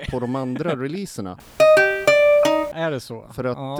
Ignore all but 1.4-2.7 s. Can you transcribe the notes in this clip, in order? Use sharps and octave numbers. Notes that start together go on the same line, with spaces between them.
D#5
G4
D5
D#4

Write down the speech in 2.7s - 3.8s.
Är det så? För att